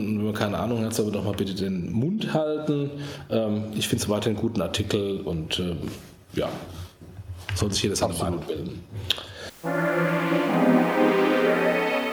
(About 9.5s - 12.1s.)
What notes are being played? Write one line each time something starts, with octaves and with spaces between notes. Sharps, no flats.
E3 F3 C#4 D4 F4
F3 G#3 B3 C4 D#4 G4
B3 C#4 A4 D#5